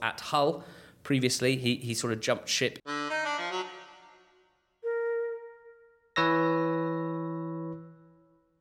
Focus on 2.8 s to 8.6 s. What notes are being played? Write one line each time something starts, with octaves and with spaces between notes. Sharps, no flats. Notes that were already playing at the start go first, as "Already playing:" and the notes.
D3
D#4
D4
F3
F#3
A#4
E3 B4 C#5 E6 A#6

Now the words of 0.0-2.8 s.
at Hull previously. He, he sort of jumped ship